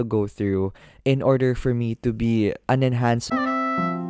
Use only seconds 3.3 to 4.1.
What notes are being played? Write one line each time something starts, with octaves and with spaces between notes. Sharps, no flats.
C4 E5
D5
E5
F3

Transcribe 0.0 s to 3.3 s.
go through in order for me to be an enhanced